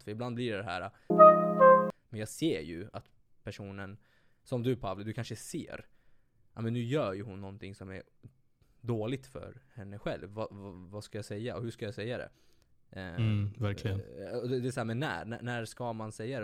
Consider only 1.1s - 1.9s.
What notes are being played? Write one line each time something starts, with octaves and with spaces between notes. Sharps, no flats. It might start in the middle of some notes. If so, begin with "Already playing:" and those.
Already playing: F3 G#3 D#4
D#5
C5